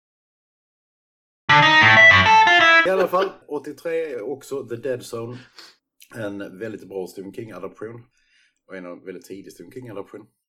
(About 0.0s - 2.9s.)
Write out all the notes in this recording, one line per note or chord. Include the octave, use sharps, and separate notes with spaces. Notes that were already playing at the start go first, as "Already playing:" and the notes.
D3
D#4
A2
E5
F#2
A4
F4
E4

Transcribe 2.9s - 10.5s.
I alla fall, 83 också The Dead Zone. En väldigt bra Stephen King-adaption. Och en av väldigt tidig Stephen King-adaption.